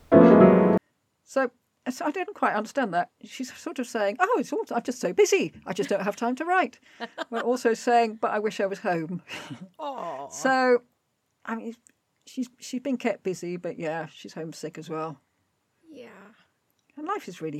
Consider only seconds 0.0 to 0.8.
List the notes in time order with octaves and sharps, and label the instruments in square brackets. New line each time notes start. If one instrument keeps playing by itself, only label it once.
[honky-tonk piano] F3 A3 C#4 E4 [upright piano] B3
[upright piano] A#3
G#3
F#3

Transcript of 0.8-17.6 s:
So, so I didn't quite understand that. She's sort of saying, "Oh, it's all I'm just so busy. I just don't have time to write." but also saying, "But I wish I was home." Oh. So, I mean, she's she's been kept busy, but yeah, she's homesick as well. Yeah. And life is really